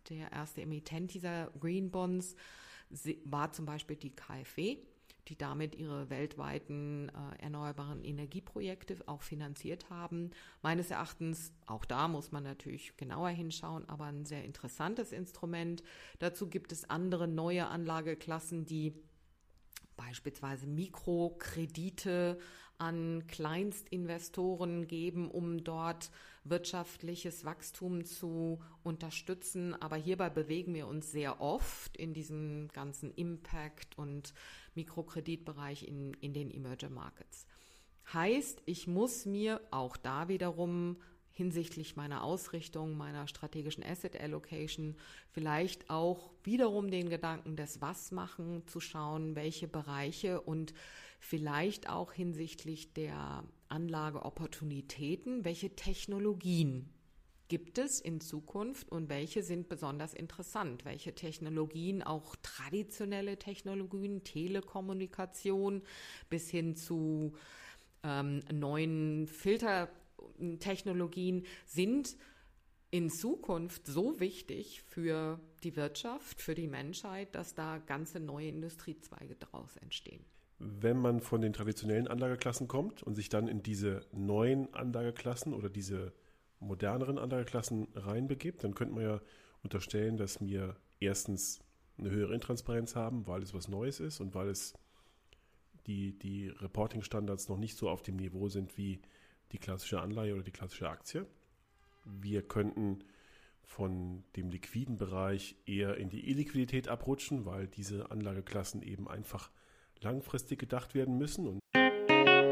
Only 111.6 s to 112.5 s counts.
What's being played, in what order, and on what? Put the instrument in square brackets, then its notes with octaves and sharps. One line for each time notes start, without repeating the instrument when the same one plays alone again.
[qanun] G#3 [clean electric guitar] C4
[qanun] C#3 [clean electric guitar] D#4
[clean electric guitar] F#4